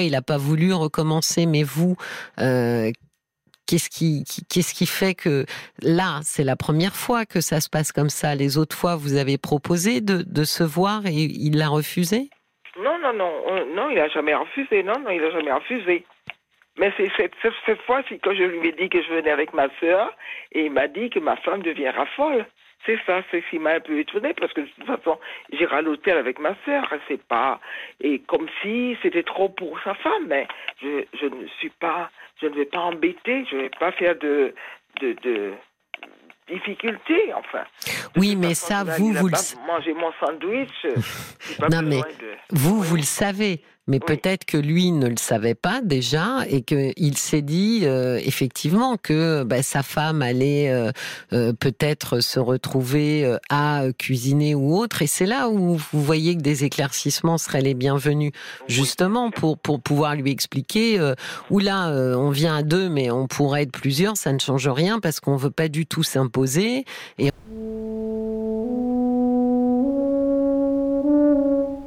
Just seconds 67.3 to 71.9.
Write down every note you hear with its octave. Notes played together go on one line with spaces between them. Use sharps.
A3
B3
C#4
D4
C#4